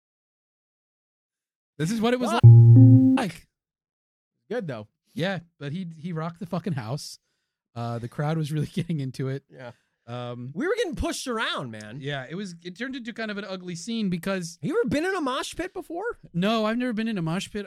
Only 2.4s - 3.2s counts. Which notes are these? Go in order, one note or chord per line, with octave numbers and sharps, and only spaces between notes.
A#2
C4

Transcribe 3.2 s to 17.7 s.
like. Good though. Yeah, but he he rocked the fucking house. Uh, the crowd was really getting into it. Yeah. Um, We were getting pushed around, man. yeah, it was. It turned into kind of an ugly scene because Have you ever been in a mosh pit before? no, I've never been in a mosh pit.